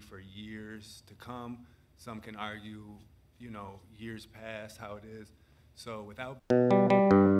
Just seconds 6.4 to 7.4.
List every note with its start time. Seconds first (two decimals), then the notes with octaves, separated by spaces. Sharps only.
6.50 B2
6.71 G3
6.90 G3
7.11 G2